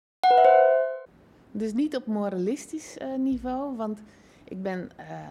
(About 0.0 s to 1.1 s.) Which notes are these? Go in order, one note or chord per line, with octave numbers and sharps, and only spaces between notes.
F#5
B4
E5
C5